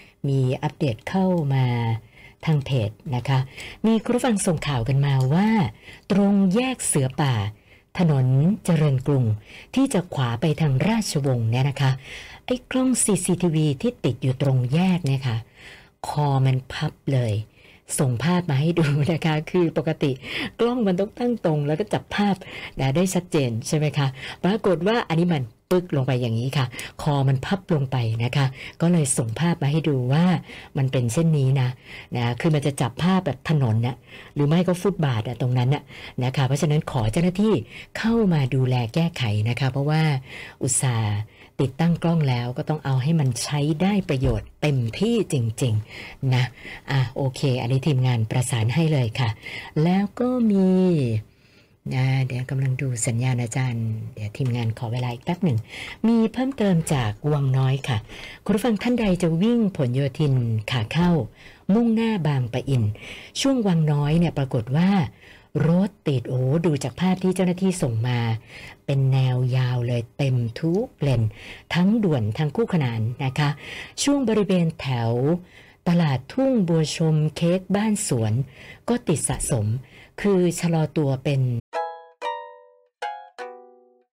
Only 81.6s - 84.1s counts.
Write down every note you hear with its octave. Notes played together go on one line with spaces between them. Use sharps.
A#4 B4 E5 G#5
B4 D5 A#5
C5 F5 F#5 G#5
B3 F#4 G4